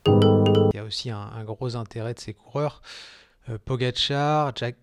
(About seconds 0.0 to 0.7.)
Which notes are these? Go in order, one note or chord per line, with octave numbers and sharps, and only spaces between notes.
G#2 D#3 G3 B3 D#4 G#4
A4
G#4
A4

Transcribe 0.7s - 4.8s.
il y a aussi un, gros intérêt de ces coureurs. Euh, Pogachar, Jack